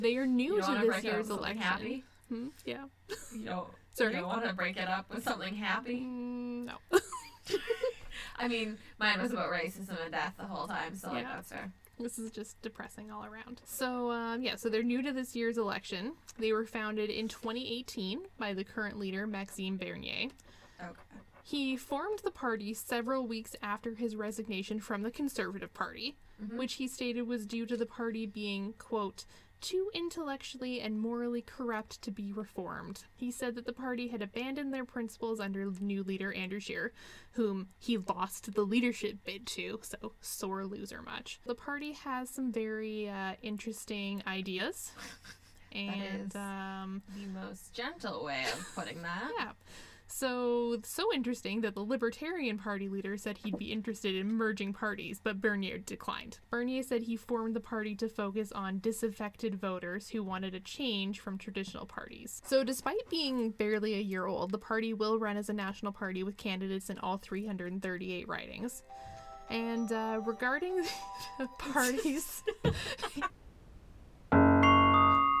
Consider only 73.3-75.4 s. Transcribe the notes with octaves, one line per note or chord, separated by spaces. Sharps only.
F#1
C#6 C7 F7
D#6